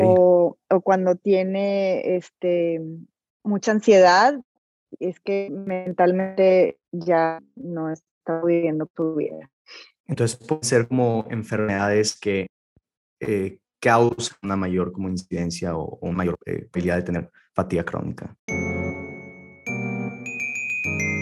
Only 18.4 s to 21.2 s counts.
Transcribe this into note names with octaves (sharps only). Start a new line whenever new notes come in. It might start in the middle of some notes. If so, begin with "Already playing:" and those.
F2 C#3 F#3 A3 C#7
B2 G3 A#3 D7
D#7
D7
D#7
D#7
F#2 D#3 G#3 D7
C7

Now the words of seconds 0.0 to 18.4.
O, o, cuando tiene este, mucha ansiedad, es que mentalmente ya no está viviendo tu vida. Entonces puede ser como enfermedades que eh, causa una mayor como incidencia o, mayor eh, de tener fatiga crónica.